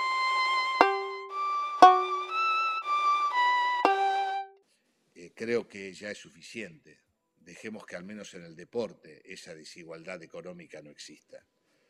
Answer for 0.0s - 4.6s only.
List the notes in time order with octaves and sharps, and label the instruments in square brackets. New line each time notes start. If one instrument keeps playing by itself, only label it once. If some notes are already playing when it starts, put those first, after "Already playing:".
Already playing: [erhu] C6
[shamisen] G4
[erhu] D6
[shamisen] F#4 [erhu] D6
[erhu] E6
D6
B5
[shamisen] G4 [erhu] G5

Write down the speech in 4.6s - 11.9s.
eh, creo que ya es suficiente. Dejemos que al menos en el deporte esa desigualdad económica no exista,